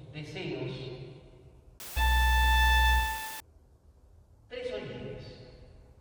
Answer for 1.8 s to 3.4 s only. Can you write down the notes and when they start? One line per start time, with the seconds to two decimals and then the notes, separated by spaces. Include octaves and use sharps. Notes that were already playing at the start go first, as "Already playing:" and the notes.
1.96 B1 A5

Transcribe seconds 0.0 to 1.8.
deseos,